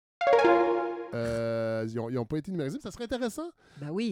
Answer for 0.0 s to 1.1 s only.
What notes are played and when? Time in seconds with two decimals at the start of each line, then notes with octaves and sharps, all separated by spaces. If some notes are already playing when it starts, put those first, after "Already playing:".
0.21 F5
0.27 C#5
0.33 A#4
0.39 G#5
0.45 F4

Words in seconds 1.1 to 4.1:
Euh, ils n'ont pas été numérisés. mais Ça serait intéressant Ben oui.